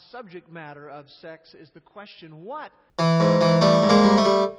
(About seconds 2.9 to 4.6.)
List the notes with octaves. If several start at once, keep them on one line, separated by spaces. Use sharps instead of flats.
E3
G#2
E3
G3 A3
G#2
G#3 A#3
G3
A3
G3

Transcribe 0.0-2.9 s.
subject matter of sex is the question what